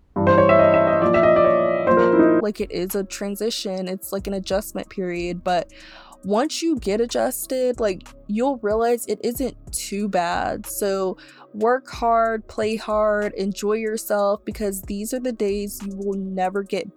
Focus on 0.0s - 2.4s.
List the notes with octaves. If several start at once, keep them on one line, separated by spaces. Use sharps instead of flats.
G2 E3
C5
C#5
E5
D#5
E5
D#5
A#2 F3 D5
E5
D#5
D5
C#5
A#2 F3 C5
A#4
E4
D#4